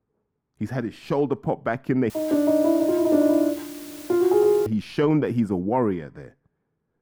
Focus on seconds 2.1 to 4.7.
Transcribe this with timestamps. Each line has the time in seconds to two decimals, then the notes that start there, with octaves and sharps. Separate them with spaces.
2.15 D#4
2.31 D4
2.47 D#4
2.64 E4
2.80 D#4
2.88 F4
2.97 E4
3.05 D#4
3.12 D4
3.21 D#4
3.29 E4
4.10 F4
4.20 F#4
4.31 G#4
4.42 G#4